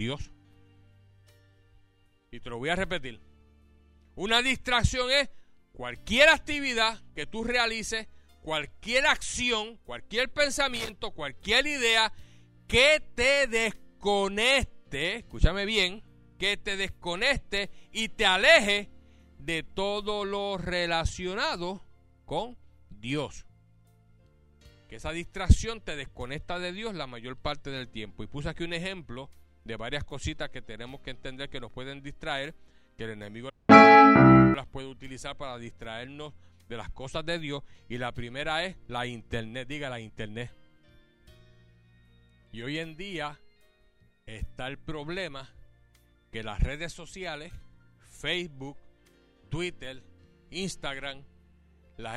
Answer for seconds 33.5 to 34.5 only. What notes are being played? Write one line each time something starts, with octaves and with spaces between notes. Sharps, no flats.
A3 C#4 G#5 E6 B6 D7
C2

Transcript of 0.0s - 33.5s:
Dios. Y te lo voy a repetir. Una distracción es cualquier actividad que tú realices, cualquier acción, cualquier pensamiento, cualquier idea que te desconecte, escúchame bien, que te desconecte y te aleje de todo lo relacionado con Dios. Que esa distracción te desconecta de Dios la mayor parte del tiempo. Y puse aquí un ejemplo de varias cositas que tenemos que entender que nos pueden distraer, que el enemigo